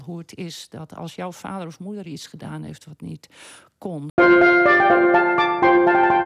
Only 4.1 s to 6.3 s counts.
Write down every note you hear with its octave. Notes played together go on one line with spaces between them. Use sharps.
F4 C5 F5
F5
D5
G5
F4 C5 F5
F5 A5
A5 D6
F4 C5 G5 C6
F5 A5
G5
A5
G5 C6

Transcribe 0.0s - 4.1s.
hoe het is dat als jouw vader of moeder iets gedaan heeft wat niet kon,